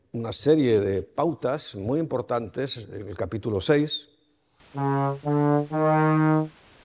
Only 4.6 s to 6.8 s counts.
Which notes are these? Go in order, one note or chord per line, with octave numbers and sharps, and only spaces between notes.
C#3
D3
D#3